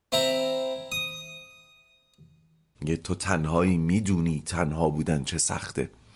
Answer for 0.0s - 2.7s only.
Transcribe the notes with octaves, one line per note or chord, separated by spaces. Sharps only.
C4 E4 A#5
D#6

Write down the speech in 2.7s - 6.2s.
یه تو تنهایی می‌دونی تنها بودن چه سخته.